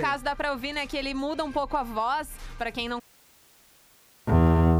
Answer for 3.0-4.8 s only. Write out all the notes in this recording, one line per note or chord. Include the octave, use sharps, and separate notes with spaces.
E2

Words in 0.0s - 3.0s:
caso dá pra ouvir, né, que ele muda um pouco a voz, pra quem não